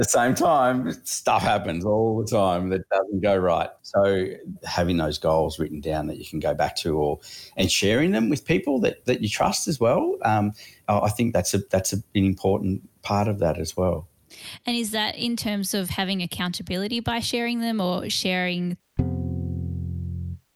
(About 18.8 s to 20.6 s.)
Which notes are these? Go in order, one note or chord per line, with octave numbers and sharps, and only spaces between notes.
F2 C3 F3 B3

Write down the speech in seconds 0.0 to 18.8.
the same time, stuff happens all the time that doesn't go right. So having those goals written down that you can go back to, or and sharing them with people that, that you trust as well, um, I think that's a that's a, an important part of that as well. And is that in terms of having accountability by sharing them or sharing